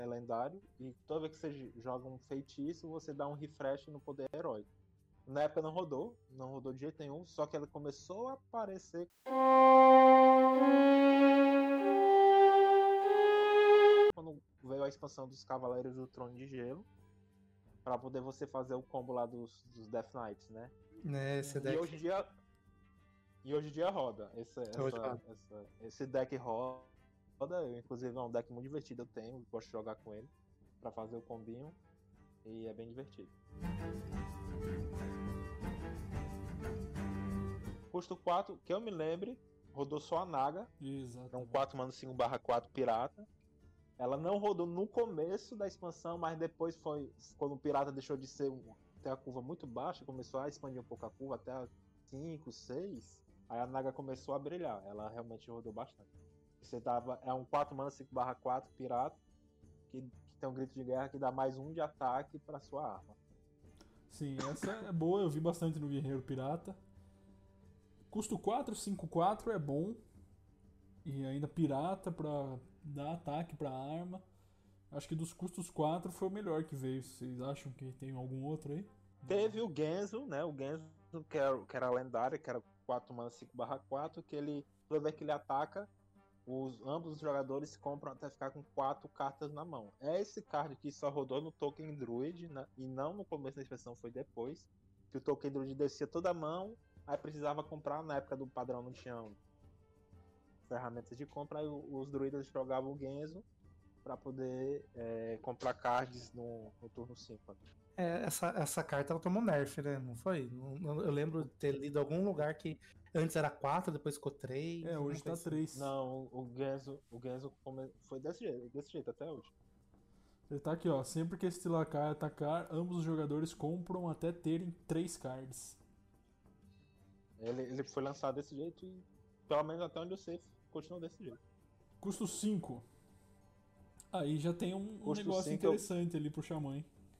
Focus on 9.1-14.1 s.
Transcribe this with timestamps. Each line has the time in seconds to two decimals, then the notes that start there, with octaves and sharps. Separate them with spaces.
9.32 C4
10.58 C#4
11.82 G4
13.07 G#4